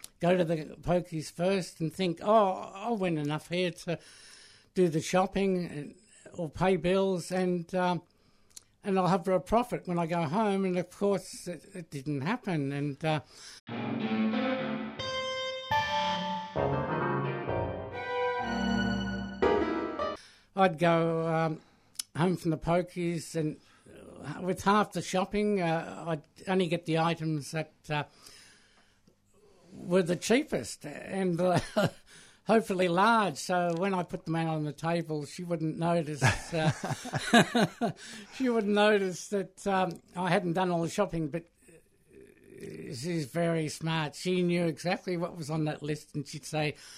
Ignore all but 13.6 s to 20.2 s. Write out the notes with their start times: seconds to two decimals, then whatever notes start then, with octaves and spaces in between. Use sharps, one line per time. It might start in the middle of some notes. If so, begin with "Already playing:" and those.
13.69 A#2 C#3
14.02 A2 A3
14.33 B3 C4
14.58 D2
15.00 C5
15.71 F#3 D5 A5
16.56 C#2 F#2 C#3 D#4 C5 F5
16.72 D3 A#3 C5
16.89 D#3 F3 A3 B4 D#5
17.00 C#3 F3 G3 F#4
17.24 F4 G4 A#4 D5 D#5 A5
17.48 A#1 F#2 G4 G5
17.93 B4 F#5 G5
18.43 C2 A#2 F#6
19.42 A#3 D#4 G4 G#4 A#4 B4
19.58 D#4 E4
19.99 D5 D#5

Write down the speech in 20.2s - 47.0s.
I'd go um, home from the pokies and. With half the shopping, uh, I'd only get the items that uh, were the cheapest and uh, hopefully large. So when I put them out on the table, she wouldn't notice. Uh, she wouldn't notice that um, I hadn't done all the shopping. But uh, she's very smart. She knew exactly what was on that list, and she'd say,